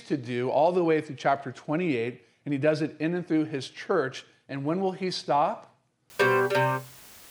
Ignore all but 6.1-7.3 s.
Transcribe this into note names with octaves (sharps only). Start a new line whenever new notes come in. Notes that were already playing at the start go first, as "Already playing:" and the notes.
B2 G3 C5
C3 G3